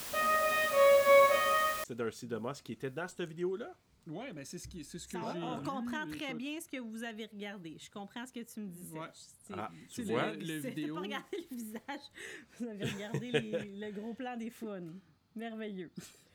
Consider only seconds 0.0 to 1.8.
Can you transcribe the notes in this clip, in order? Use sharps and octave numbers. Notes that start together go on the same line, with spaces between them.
D#5
D#5
C#5
C#5
D#5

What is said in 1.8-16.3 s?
c'était Darcy DeMoss qui était dans cette vidéo-là. Ouais, ben, c'est ce, qui, c'est ce que j'ai. on lu, comprend écoute. très bien ce que vous avez regardé. Je comprends ce que tu me disais. Ouais. Ah, tu c'est vois? le, Le vidéo. pas regarder le visage. Vous avez regardé les- le gros plan des fun. Merveilleux.